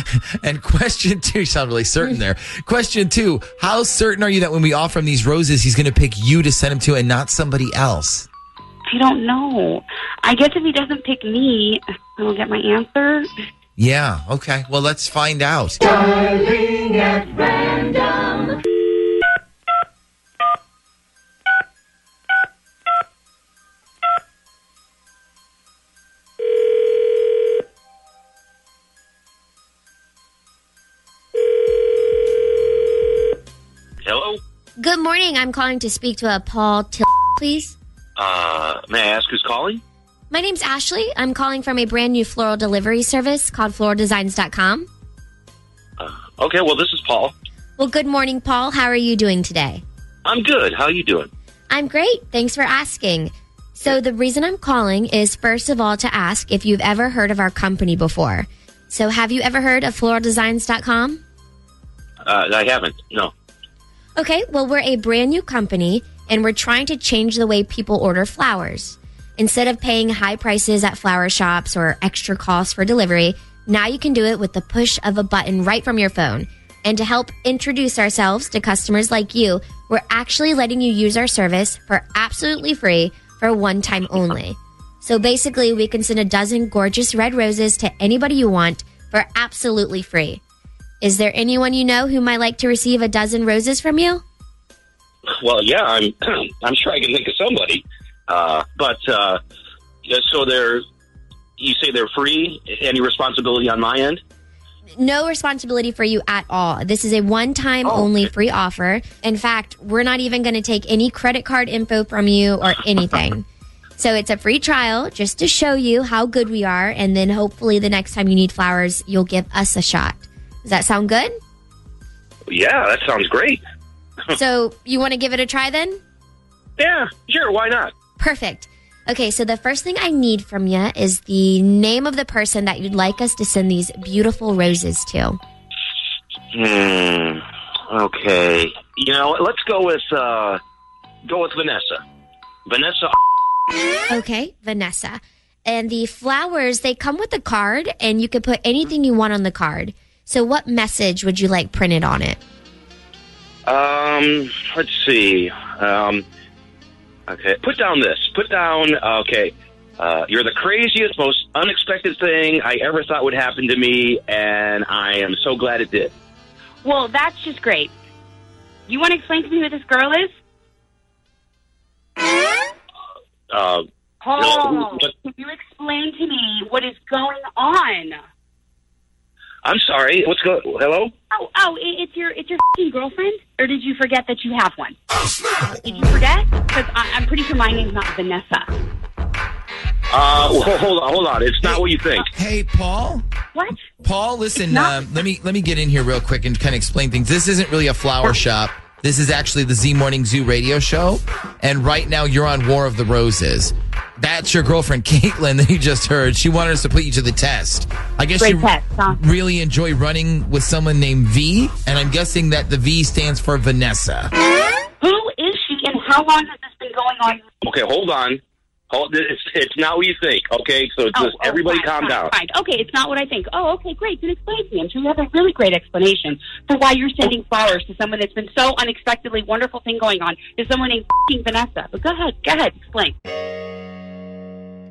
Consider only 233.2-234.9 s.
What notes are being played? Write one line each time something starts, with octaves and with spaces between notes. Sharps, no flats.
F#2 G#4 C#5 D#5